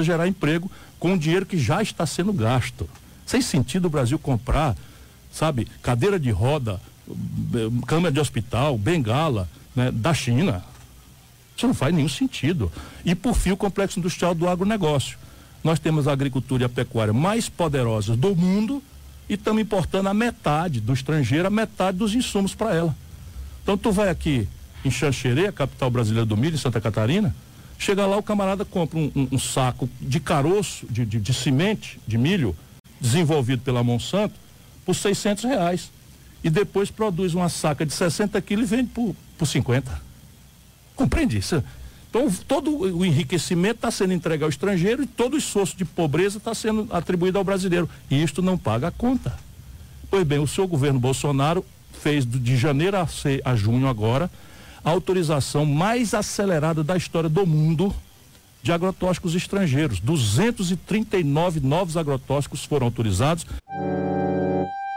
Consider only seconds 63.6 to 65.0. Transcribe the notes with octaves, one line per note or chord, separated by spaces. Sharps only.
F#2 D3 F#3 G5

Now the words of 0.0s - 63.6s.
gerar emprego com o dinheiro que já está sendo gasto. Sem sentido o Brasil comprar, sabe, cadeira de roda, câmera de hospital, bengala, né, da China. Isso não faz nenhum sentido. E por fim, o complexo industrial do agronegócio. Nós temos a agricultura e a pecuária mais poderosas do mundo e estamos importando a metade do estrangeiro, a metade dos insumos para ela. Então tu vai aqui em Xanxerê, a capital brasileira do milho, em Santa Catarina, chega lá, o camarada compra um, um, um saco de caroço, de, de, de semente, de milho, desenvolvido pela Monsanto, por 600 reais. E depois produz uma saca de 60 quilos e vende por, por 50. Compreende isso? Então, todo o enriquecimento está sendo entregue ao estrangeiro e todo o esforço de pobreza está sendo atribuído ao brasileiro. E isto não paga a conta. Pois bem, o seu governo Bolsonaro fez de janeiro a, a junho agora a autorização mais acelerada da história do mundo de agrotóxicos estrangeiros. 239 novos agrotóxicos foram autorizados.